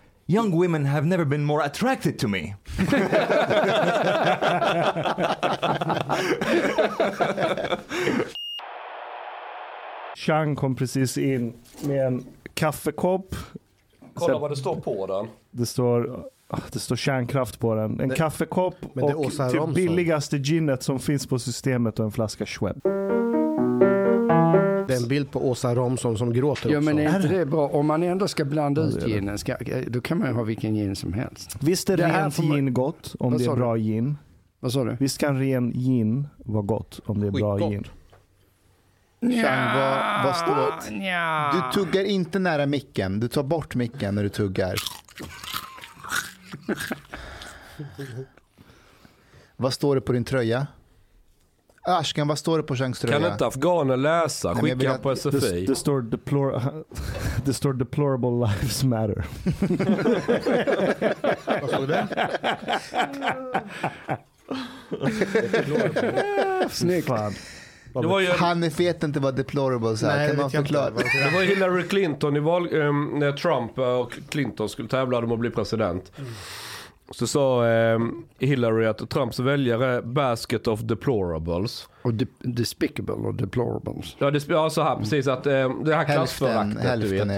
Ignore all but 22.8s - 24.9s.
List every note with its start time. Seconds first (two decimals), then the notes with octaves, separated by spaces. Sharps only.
22.85 G3
23.09 A#3
23.33 D#4
23.58 B2
23.81 G3
24.05 A#3
24.29 E3
24.54 G3